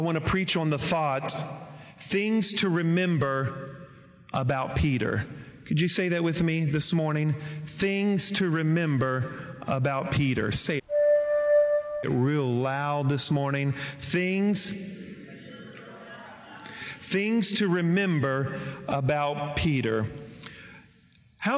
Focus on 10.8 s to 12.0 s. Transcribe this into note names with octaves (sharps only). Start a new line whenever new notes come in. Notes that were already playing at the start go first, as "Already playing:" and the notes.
D5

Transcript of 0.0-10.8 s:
want to preach on the thought things to remember about Peter. Could you say that with me this morning? Things to remember about Peter. Say